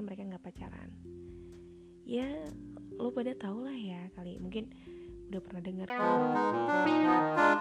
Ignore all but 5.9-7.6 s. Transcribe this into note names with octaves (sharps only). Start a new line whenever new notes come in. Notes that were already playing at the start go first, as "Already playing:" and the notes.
Already playing: B3
F3 G#3
D#3
G#3 D#4
A#2
F#3 D4
A#2 D#4
F3 B3
D#3
G#3 D4 F4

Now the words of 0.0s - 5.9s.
mereka nggak pacaran. Ya lo pada tau lah ya kali. Mungkin udah pernah dengar